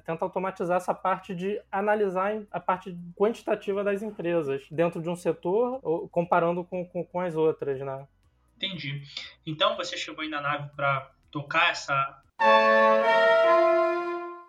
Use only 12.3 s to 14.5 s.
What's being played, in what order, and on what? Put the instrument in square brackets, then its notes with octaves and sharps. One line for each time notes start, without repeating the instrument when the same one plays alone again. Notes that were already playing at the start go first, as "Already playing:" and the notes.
[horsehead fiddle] A3 C#5 [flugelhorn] A5
[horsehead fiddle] A#4 A#5 [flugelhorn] E5
[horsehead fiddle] F4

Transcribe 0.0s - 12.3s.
tenta automatizar essa parte de analisar a parte quantitativa das empresas dentro de um setor, comparando com, com, com as outras, né? Entendi. Então você chegou aí na nave para tocar essa